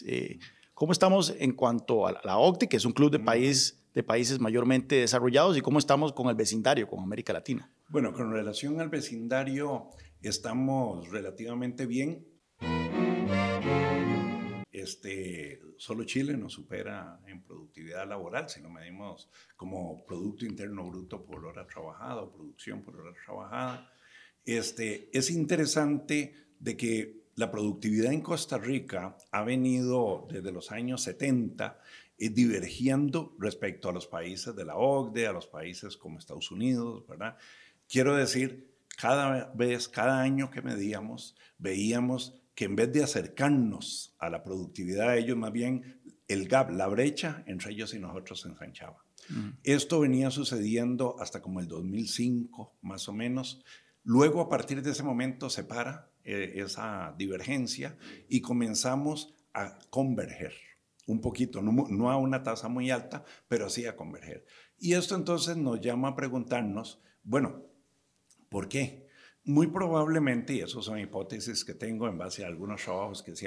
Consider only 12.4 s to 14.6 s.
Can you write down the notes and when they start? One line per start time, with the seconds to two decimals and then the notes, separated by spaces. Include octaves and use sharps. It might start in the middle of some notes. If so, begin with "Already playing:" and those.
12.61 E2 A#4 B4
12.92 F3 F#3 A#3 D#4 F#4
13.27 G2 A#4 C5 D5 F5
13.62 F#2 C#3 F3 C#4 F4 A4
14.06 G2 A#2 G#4